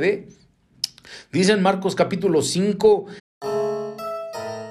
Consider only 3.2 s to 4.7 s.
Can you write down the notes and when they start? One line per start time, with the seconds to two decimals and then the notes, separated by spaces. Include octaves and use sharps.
3.42 C#3 G#3 A3
3.99 E5
4.33 A2 A#4 D#5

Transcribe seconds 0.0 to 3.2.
dé. Dice en Marcos capítulo 5,